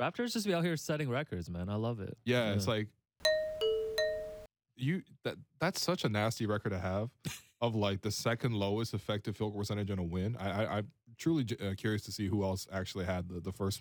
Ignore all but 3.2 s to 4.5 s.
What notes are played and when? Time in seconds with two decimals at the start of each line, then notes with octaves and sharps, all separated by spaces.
3.25 D#5
3.61 A4
3.98 D#5